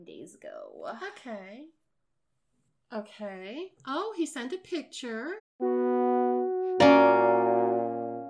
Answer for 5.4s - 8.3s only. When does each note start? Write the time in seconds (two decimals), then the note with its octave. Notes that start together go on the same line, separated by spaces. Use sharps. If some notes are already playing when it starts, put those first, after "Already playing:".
5.62 B3 F#4
6.80 A#2 A#3 C#4 D5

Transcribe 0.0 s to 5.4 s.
days ago. Okay. Okay. Oh, he sent a picture.